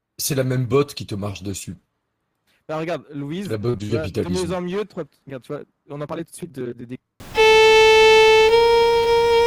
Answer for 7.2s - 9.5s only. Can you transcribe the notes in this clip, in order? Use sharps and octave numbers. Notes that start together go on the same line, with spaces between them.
A4
A#4
A#4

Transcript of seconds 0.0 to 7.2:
C'est la même botte qui te marche dessus. Bah regarde, Louise, la botte du capitalisme. de mieux en mieux, regarde, tu vois, on en parlait tout de suite de, des